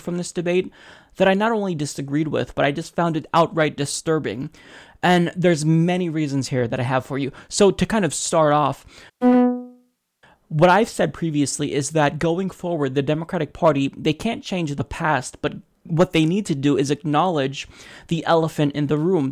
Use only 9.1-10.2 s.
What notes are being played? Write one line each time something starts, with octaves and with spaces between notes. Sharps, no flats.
B3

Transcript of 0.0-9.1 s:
from this debate that I not only disagreed with, but I just found it outright disturbing. And there's many reasons here that I have for you. So to kind of start off,